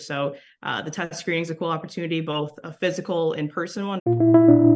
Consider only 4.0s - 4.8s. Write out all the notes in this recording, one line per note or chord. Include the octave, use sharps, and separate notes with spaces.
A#2 F4
E4
E4
A#2 D4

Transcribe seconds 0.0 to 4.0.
So uh, the test screening is a cool opportunity, both a physical in person one